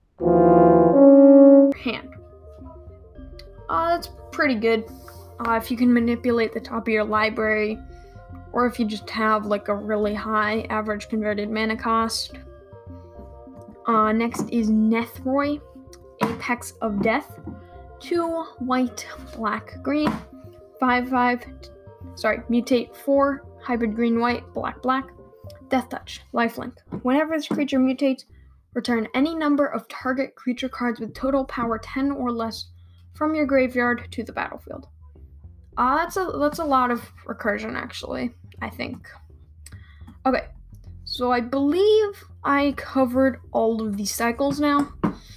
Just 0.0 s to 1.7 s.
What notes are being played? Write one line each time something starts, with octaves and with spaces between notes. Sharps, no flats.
D#2 E3 F3 F#4
C#4 D4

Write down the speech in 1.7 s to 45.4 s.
hand. Uh, that's pretty good. Uh, if you can manipulate the top of your library, or if you just have like a really high average converted mana cost. Uh, next is Nethroi, Apex of Death. Two white, black, green. Five, five. Sorry, mutate four hybrid green white, black black. Death Touch, lifelink. Whenever this creature mutates, return any number of target creature cards with total power 10 or less from your graveyard to the battlefield. Uh, that's a that's a lot of recursion actually, I think. Okay. So I believe I covered all of these cycles now.